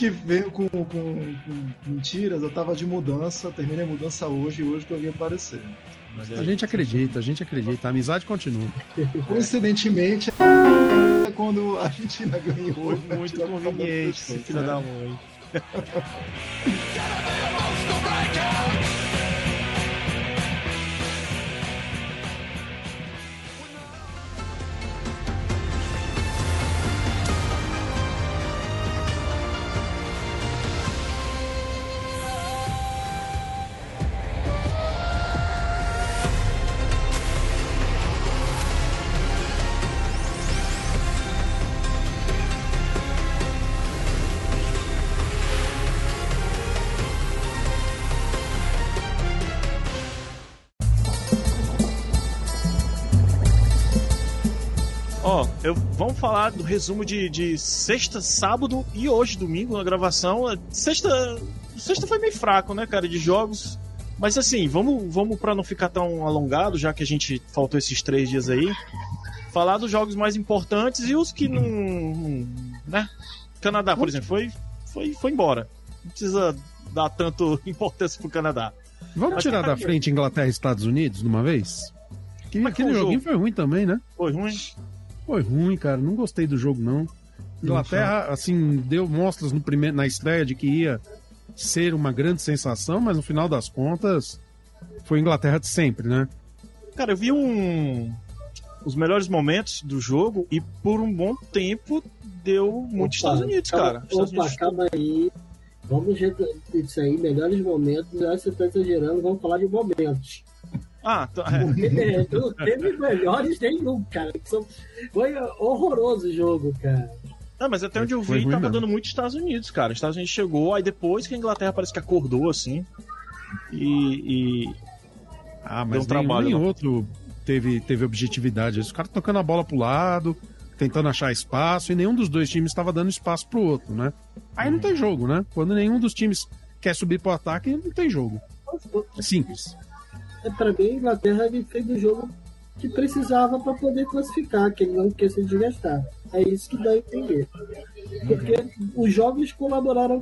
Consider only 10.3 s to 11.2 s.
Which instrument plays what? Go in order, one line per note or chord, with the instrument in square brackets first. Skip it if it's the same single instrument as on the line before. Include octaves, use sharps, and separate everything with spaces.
[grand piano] C#3 F#4
C4 F4
G#3 F4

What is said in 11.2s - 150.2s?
é quando a Argentina ganhou. Foi muito conveniente, Pescoço, esse filho né? da mãe. Gotta be a monster breaker. Vamos falar do resumo de, de sexta, sábado e hoje, domingo, na gravação. Sexta, sexta foi meio fraco, né, cara, de jogos. Mas assim, vamos, vamos para não ficar tão alongado, já que a gente faltou esses três dias aí. Falar dos jogos mais importantes e os que não. não- né? Canadá, por exemplo, foi, foi, foi embora. Não precisa dar tanto importância pro Canadá. Vamos Mas tirar tá da frente Inglaterra e Estados Unidos de uma vez? Que aquele joguinho jogo? foi ruim também, né? Foi ruim. Foi ruim, cara. Não gostei do jogo, não. Inglaterra, assim, deu mostras no primeiro, na estreia de que ia ser uma grande sensação, mas no final das contas foi Inglaterra de sempre, né? Cara, eu vi um. Os melhores momentos do jogo e por um bom tempo deu muito Opa, Estados Unidos, calma- cara. Estados Opa, Unidos- calma aí. Vamos isso aí, melhores momentos. Que você tá exagerando, vamos falar de momentos. Ah, tá, é. Não teve melhores nenhum, cara. que são- Foi horroroso o jogo, cara. Não, mas até onde eu vi, tava dando muito Estados Unidos, cara. Estados Unidos chegou, aí depois que a Inglaterra parece que acordou, assim. E. e- Ah, Deu mas um trabalho, nenhum né? outro teve, teve objetividade. Os caras tocando a bola pro lado, tentando achar espaço, e nenhum dos dois times estava dando espaço pro outro, né? Aí não tem jogo, né? Quando nenhum dos times quer subir pro ataque, não tem jogo. É simples. É, pra mim, a Inglaterra ele fez o jogo que precisava para poder classificar, que ele não quer se desgastar. É isso que dá a entender. Porque os jogos colaboraram